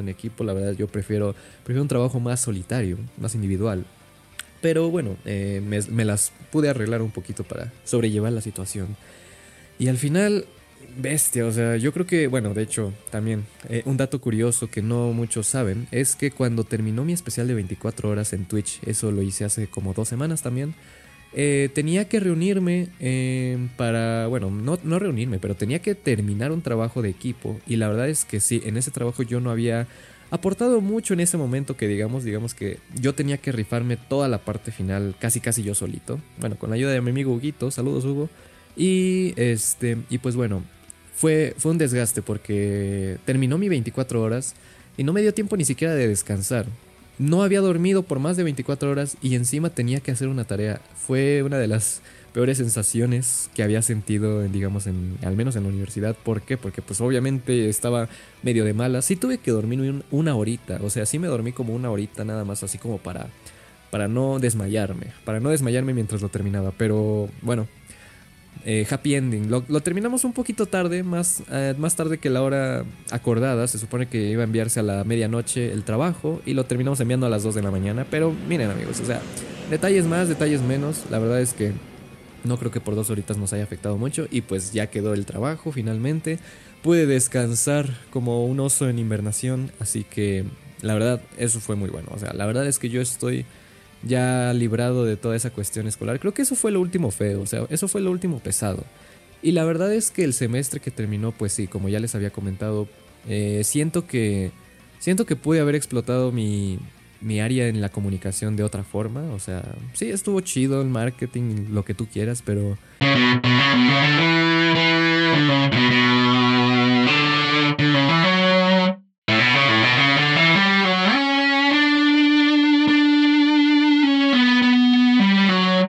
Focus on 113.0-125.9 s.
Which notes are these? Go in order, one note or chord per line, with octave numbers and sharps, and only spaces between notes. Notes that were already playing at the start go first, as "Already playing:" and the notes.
C#3
B2
B2
C#3
B2
C#3
D3
E3
E3
D3
C#3
A2
B2
B2
D3
D3
C#3
E3
F#3
A2
B2
C#3
A2
B2
C#3
D3
E3
G3
F#3
C#4
D4
D4
C#4
B3
B3
G3
F#3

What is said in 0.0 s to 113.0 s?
en equipo, la verdad yo prefiero, prefiero un trabajo más solitario, más individual. Pero bueno, eh, me las pude arreglar un poquito para sobrellevar la situación. Y al final Bestia, o sea, yo creo que, bueno, de hecho, también eh, un dato curioso que no muchos saben es que cuando terminó mi especial de 24 horas en Twitch, eso lo hice hace como dos semanas también, eh, tenía que reunirme eh, para, bueno, no, no reunirme, pero tenía que terminar un trabajo de equipo y la verdad es que sí, en ese trabajo yo no había aportado mucho en ese momento que digamos, digamos que yo tenía que rifarme toda la parte final casi casi yo solito, bueno, con la ayuda de mi amigo Huguito, saludos Hugo. Y este, y pues bueno, fue, fue un desgaste porque terminó mi 24 horas y no me dio tiempo ni siquiera de descansar. No había dormido por más de 24 horas y encima tenía que hacer una tarea. Fue una de las peores sensaciones que había sentido, digamos, en, al menos en la universidad. ¿Por qué? Porque pues obviamente estaba medio de mala. Sí tuve que dormir una horita, o sea, sí me dormí como una horita nada más, así como para, para no desmayarme, para no desmayarme mientras lo terminaba. Pero bueno, eh, happy ending. Lo, terminamos un poquito tarde, más, eh, más tarde que la hora acordada. Se supone que iba a enviarse a la medianoche el trabajo y lo terminamos enviando a las 2 de la mañana. Pero miren amigos, o sea, detalles más, detalles menos. La verdad es que no creo que por dos horitas nos haya afectado mucho y pues ya quedó el trabajo finalmente. Pude descansar como un oso en invernación, así que la verdad eso fue muy bueno. O sea, la verdad es que yo estoy ya librado de toda esa cuestión escolar. Creo que eso fue lo último feo, o sea, eso fue lo último pesado. Y la verdad es que el semestre que terminó, pues sí, como ya les había comentado, eh, siento que siento que pude haber explotado mi, mi área en la comunicación de otra forma. O sea, sí, estuvo chido el marketing, lo que tú quieras, pero